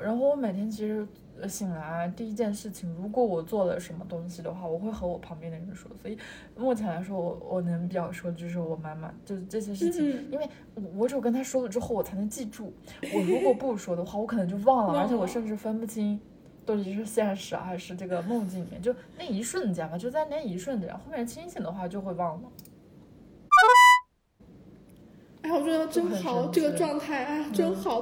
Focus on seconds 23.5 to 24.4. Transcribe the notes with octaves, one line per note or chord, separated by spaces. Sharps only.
D6
F#5
A4
B4
B5